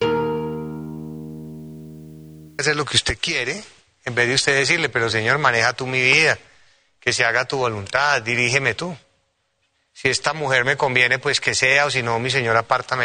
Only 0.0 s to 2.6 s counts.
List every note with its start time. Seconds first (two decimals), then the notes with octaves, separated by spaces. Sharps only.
0.01 D#2 A#4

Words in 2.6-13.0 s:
hacer lo que usted quiere, en vez de usted decirle, pero Señor, maneja tú mi vida, que se haga tu voluntad, dirígeme tú. Si esta mujer me conviene, pues que sea, o si no, mi Señor, apártame